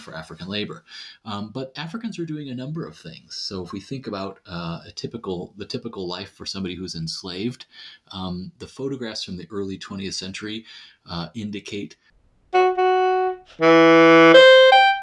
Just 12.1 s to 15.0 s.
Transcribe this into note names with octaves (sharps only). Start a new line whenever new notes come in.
F#4
F#4
E3
C5
G5